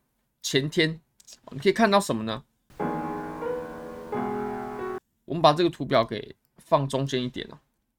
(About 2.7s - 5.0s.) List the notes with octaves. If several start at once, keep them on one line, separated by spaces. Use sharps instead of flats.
F#1 E2 D#3 G#4
A#4
B4
C#2 B2 G#3 G#4
F#4